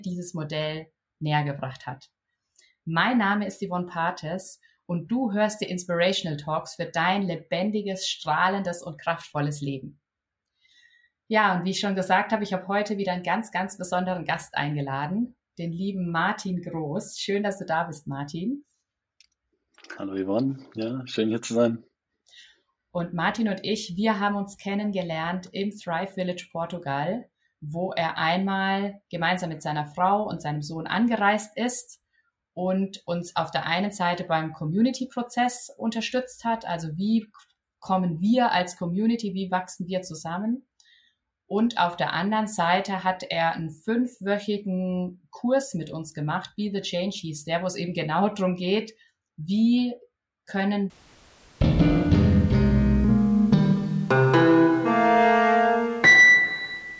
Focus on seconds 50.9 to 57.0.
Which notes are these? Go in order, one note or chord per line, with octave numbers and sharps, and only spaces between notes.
F1 D#2
D#1 F2 E3 D4
E2 G2 C3 G#3
B1 C3 G#3
G#3 A#3
D#3 G3
C3
E3
A3 A#3
B6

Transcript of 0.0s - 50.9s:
dieses Modell näher gebracht hat. Mein Name ist Yvonne Pates und du hörst die Inspirational Talks für dein lebendiges, strahlendes und kraftvolles Leben. Ja, und wie ich schon gesagt habe, ich habe heute wieder einen ganz, ganz besonderen Gast eingeladen, den lieben Martin Groß. Schön, dass du da bist, Martin. Hallo Yvonne, ja, schön hier zu sein. Und Martin und ich, wir haben uns kennengelernt im Thrive Village Portugal, wo er einmal gemeinsam mit seiner Frau und seinem Sohn angereist ist und uns auf der einen Seite beim Community-Prozess unterstützt hat. Also wie kommen wir als Community, wie wachsen wir zusammen? Und auf der anderen Seite hat er einen fünfwöchigen Kurs mit uns gemacht, Be the Change hieß der, wo es eben genau darum geht, wie können